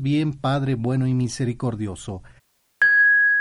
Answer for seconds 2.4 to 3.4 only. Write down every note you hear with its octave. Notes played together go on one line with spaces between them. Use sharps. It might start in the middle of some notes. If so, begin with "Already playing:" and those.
G#6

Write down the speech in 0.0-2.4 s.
bien, Padre bueno y misericordioso.